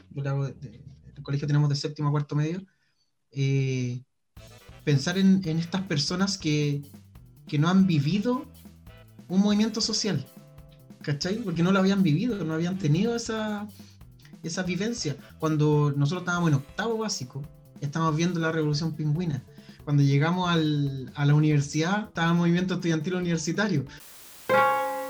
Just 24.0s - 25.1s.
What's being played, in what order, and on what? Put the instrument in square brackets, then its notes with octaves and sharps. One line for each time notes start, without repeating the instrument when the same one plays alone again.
[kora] C5
C#4
C#5